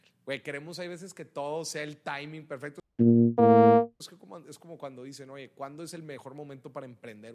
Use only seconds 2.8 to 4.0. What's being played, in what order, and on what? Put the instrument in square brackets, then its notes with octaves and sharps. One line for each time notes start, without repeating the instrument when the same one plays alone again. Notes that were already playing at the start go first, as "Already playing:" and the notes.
[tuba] A#2
[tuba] A2 [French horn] A#3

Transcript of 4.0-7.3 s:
Es, que como, es como cuando dicen, oye, ¿cuándo es el mejor momento para emprender